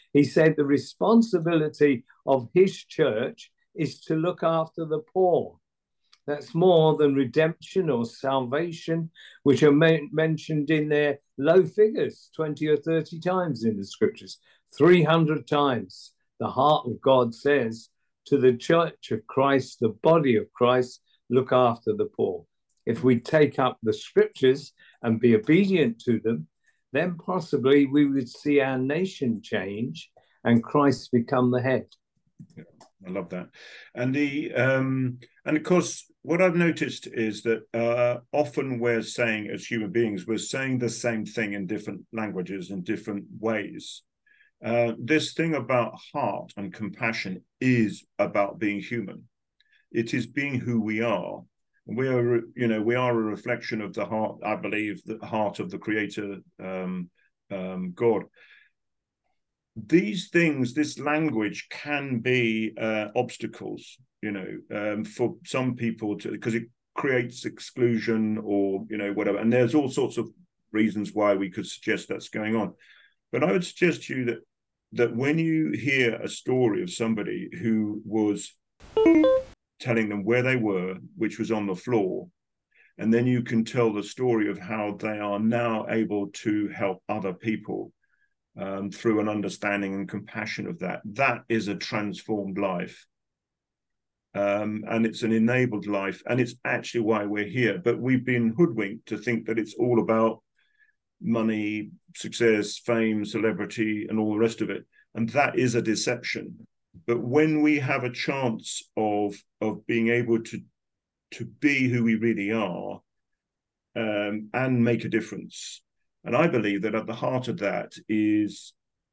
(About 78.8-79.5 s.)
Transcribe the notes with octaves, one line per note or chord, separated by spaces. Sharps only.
A4
E4
D#4
C5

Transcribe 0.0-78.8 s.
he said the responsibility of his church is to look after the poor. That's more than redemption or salvation, which are mentioned in there low figures 20 or 30 times in the scriptures, 300 times. The heart of God says to the church of Christ, the body of Christ, look after the poor. If we take up the scriptures and be obedient to them, then possibly we would see our nation change and Christ become the head. Yeah, I love that. And the um, and of course, what I've noticed is that uh, often we're saying, as human beings, we're saying the same thing in different languages in different ways. Uh, this thing about heart and compassion is about being human. It is being who we are. We are, you know, we are a reflection of the heart. I believe the heart of the Creator, um, um, God. These things, this language, can be uh, obstacles, you know, um, for some people to because it creates exclusion or you know whatever. And there's all sorts of reasons why we could suggest that's going on. But I would suggest to you that that when you hear a story of somebody who was